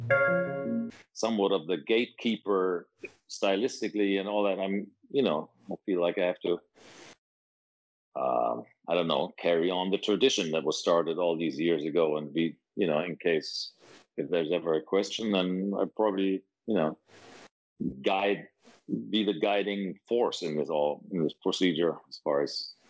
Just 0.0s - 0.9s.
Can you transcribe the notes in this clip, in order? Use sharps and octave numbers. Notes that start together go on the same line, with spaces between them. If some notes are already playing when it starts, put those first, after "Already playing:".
Already playing: A#2
C#3 C#5 F5
F3
C#3
A#2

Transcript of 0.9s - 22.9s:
somewhat of the gatekeeper stylistically and all that i'm you know i feel like i have to uh, I don't know, carry on the tradition that was started all these years ago and be, you know, in case if there's ever a question, then I probably, you know, guide, be the guiding force in this all, in this procedure as far as